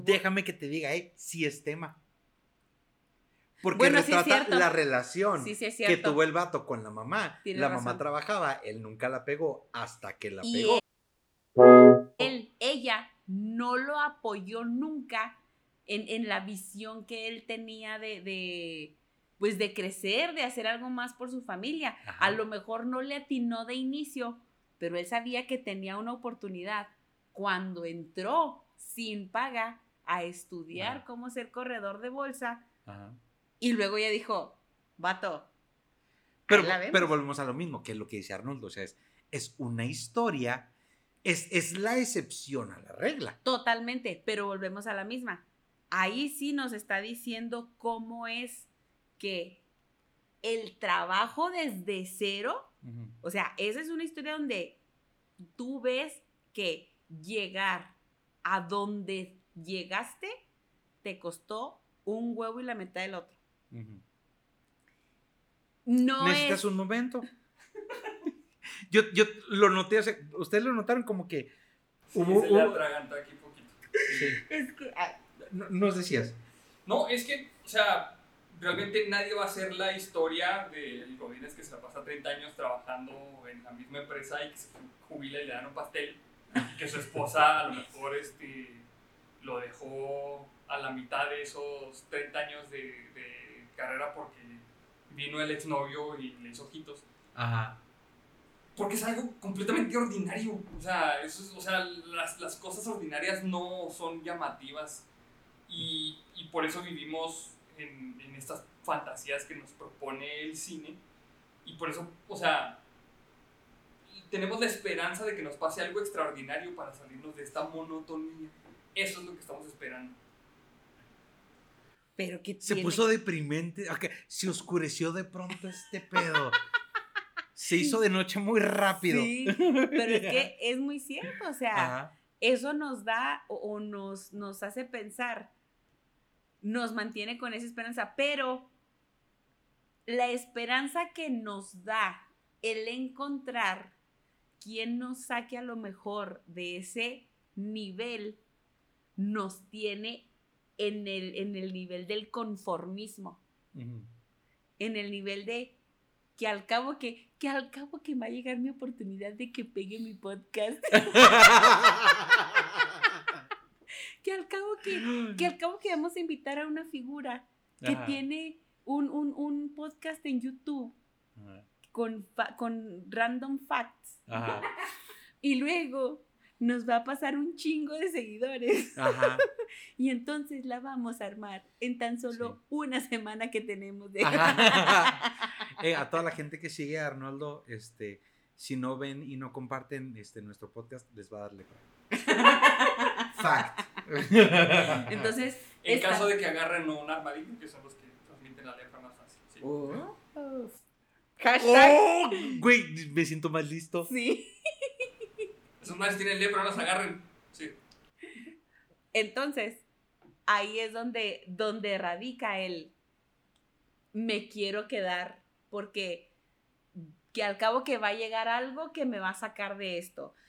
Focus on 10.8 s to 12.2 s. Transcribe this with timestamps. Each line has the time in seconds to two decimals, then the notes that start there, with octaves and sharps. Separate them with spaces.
11.57 B2 B3 G#4